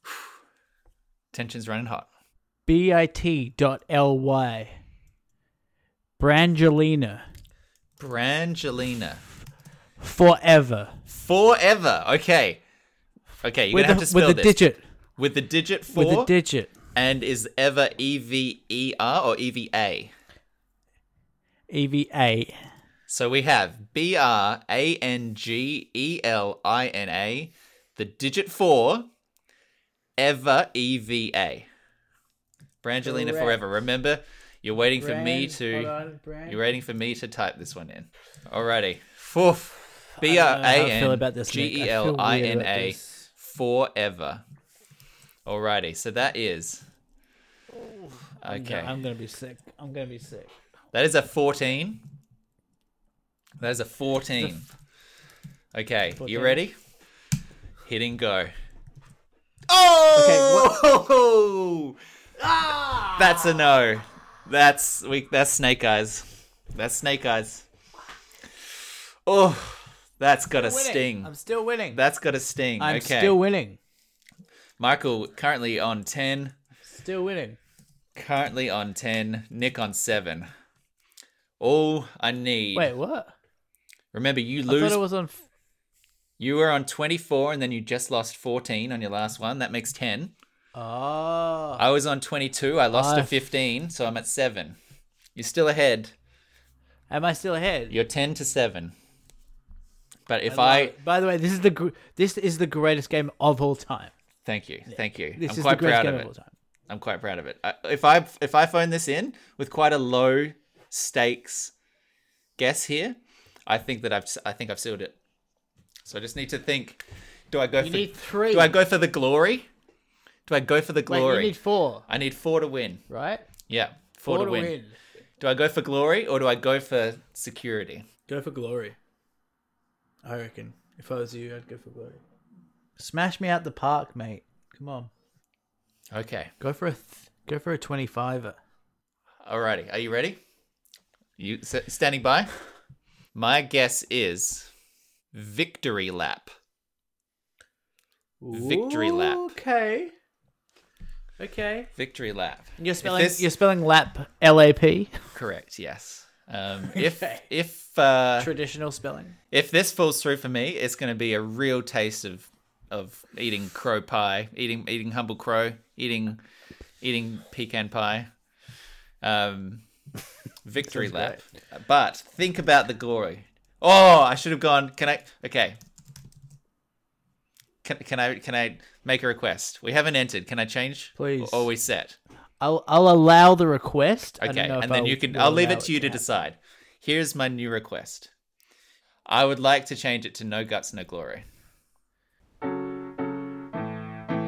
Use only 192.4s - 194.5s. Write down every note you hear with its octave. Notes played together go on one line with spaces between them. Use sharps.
C#3 F#3 C#4 F#4 A4
C#3 F#3 C#4 F#4 A4
A2 E3 A3
A2 E3 A3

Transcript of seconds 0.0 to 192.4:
Tension's running hot. bit.ly. Brangelina. Brangelina. Forever. Forever. Okay. Okay, you're With gonna have to spell with the this. digit. With the digit four. With the digit. and is ever E V E R or E V A? EVA. So we have B R A N G E L I N A, the digit four, ever E V A. Brangelina Correct. forever. Remember, you're waiting for me to. hold on, You're waiting for me to type this one in. Alrighty. Fourth. B I R don't know how I A feel N about this, Nick. I G E feel L weird I N about A. this. Forever. Alrighty. So that is. I'm Okay. gonna- I'm gonna be sick. I'm gonna be sick. That is a 14. That is a 14. Okay, you 14. ready? Hitting go. Oh! Okay. That's a no. That's we. That's snake eyes. That's snake eyes. Oh, that's got a sting. I'm still winning. That's got a sting. I'm okay. still winning. Michael currently on 10. Still winning. Currently on 10. Nick on 7. All I need. Wait, what? Remember, you I lose thought it was on. f- You were on 24 and then you just lost 14 on your last one. That makes 10. Oh. I was on 22. I lost to 15, so I'm at 7. You're still ahead. Am I still ahead? You're 10 to 7. But if love I. By the way, this is the gr- this is the greatest game of all time. Thank you. Thank you. This I'm is quite the proud game of of all it. time. I'm quite proud of it. I, if I if I phone this in with quite a low stakes guess here, I think that I've I think I've sealed it. So I just need to think do I go You for need three. Do I go for the glory? Do I go for the Wait, glory? you need four, I need 4 to win. right? Yeah, four, to, win. Do I go for glory or do I go for security? Go for glory. I reckon. If I was you, I'd go for glory. Smash me out the park, mate. Come on. Okay. Go for a th- go for a twenty-fiver. Alrighty. Are you ready? You s- standing by? My guess is victory lap. Victory lap. Okay. Okay. Victory lap. You're spelling this- you're spelling lap L A P. correct. Yes. Um, if Okay. if uh, Traditional spelling. if this falls through for me, it's going to be a real taste of of eating crow pie, eating eating humble crow, eating eating pecan pie. Um, victory lap. But think about the glory. Oh, I should have gone. Can I? Okay. Can, can I can I make a request? We haven't entered. Can I change? Please. Or are we set? I'll I'll allow the request. Okay, and then I'll- you can. I'll leave it to you to happen. decide. Here's my new request. I would like to change it to no guts, no glory.